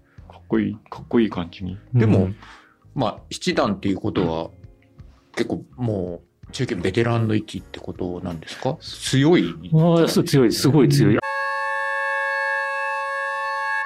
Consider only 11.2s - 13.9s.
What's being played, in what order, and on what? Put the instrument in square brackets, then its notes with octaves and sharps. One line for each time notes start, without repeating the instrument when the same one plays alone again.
[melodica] C#5 A5